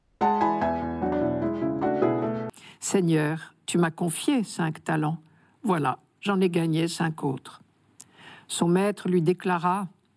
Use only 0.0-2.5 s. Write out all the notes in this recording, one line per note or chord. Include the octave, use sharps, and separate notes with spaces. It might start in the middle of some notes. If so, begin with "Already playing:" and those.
G#3 F#5 A5
E3 G#5 B5
E2 E5 G#5
E2
F#3 D4 F#4
D4
B2 E4
G#3 E4
C#3 E4
A3 D4 F#4
B2 E4 G#4
A3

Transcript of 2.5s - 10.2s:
Seigneur, tu m'as confié cinq talents. Voilà, j'en ai gagné cinq autres. Son maître lui déclara